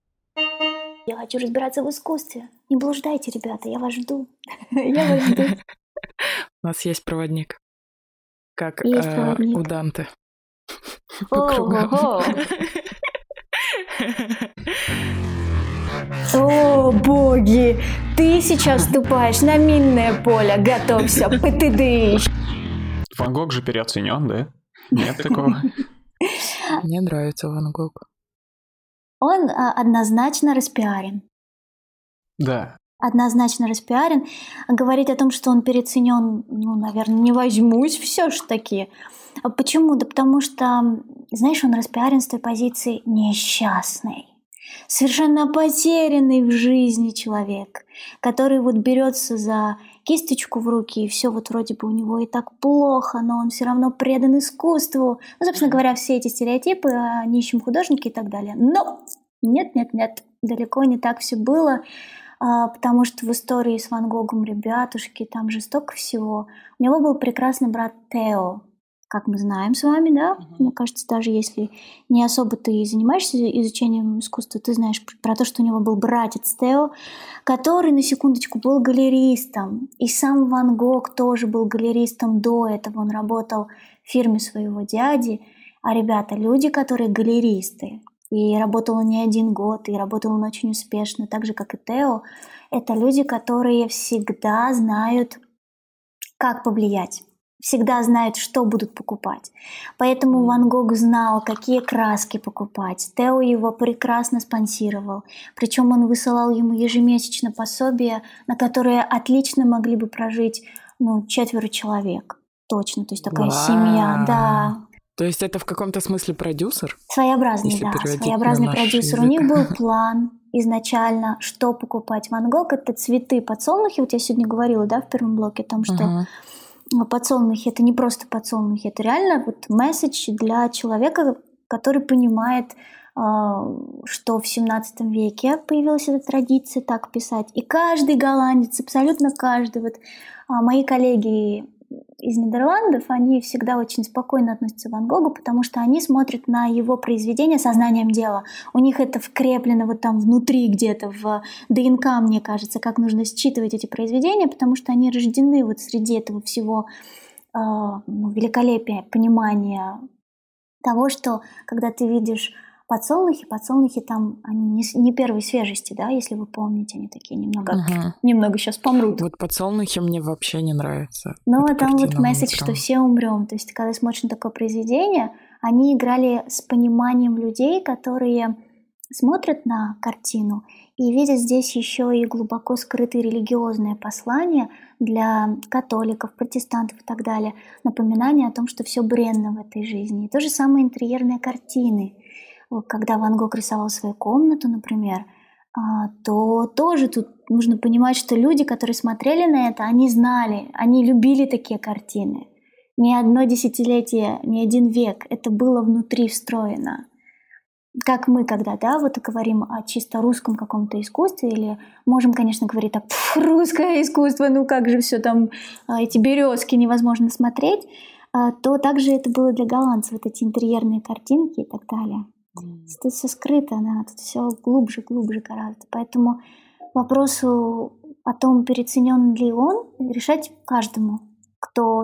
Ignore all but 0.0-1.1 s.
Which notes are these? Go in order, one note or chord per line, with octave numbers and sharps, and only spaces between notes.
D#4
D#4